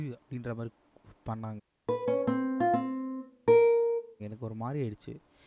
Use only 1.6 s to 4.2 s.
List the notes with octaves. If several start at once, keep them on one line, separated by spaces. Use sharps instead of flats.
B4
C#4
C4
F4
C4
A#4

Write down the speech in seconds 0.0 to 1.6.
அப்படின்ற மாதிரி பண்ணாங்க.